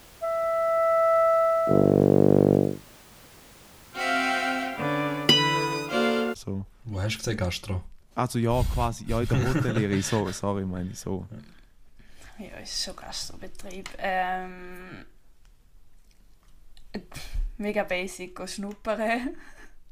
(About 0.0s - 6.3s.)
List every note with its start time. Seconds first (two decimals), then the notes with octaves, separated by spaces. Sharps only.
0.23 E5
1.69 G1
3.95 C4 F#4 E5 F5 G5
4.77 D3 C#4 B4 D5
5.29 D3 E3 B4 B5 D#6
5.90 A#3 F#4 A4 C5 D5 F5